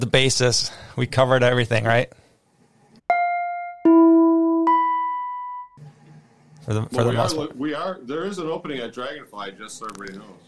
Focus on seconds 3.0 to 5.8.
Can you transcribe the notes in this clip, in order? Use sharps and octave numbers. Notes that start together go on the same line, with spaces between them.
F5
E4
B5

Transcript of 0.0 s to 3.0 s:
the basis. We covered everything, right?